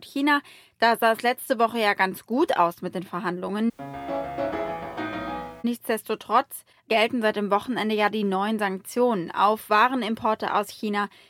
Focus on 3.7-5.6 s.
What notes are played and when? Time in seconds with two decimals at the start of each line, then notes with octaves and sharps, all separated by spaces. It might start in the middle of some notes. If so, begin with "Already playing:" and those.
3.79 C#3
3.93 C#2
4.08 E3 C#4 E4
4.24 C#2
4.38 G#2 C#4 E4
4.53 A1 E4 G#4
4.68 E3
4.82 A1
4.97 A2 D#4 F#4
5.13 B1 D#4
5.27 E3